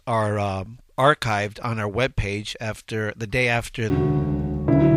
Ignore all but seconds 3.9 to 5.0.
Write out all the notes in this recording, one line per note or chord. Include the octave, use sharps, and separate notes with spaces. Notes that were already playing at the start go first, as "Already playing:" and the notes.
Already playing: E1 D2 C#3 F#4
D2 C#3 F#3 E4